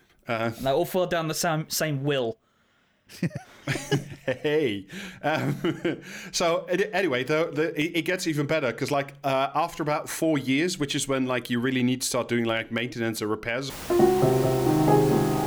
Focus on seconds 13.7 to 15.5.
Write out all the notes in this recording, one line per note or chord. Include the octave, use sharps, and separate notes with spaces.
F4
C#2 F#4
C3
C3
D#3
C3 G#4
C#2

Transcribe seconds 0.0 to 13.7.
Uh, They all fall down the same same will. hey. Um, so anyway, the, the, it gets even better because like uh, after about four years, which is when like you really need to start doing like maintenance or repairs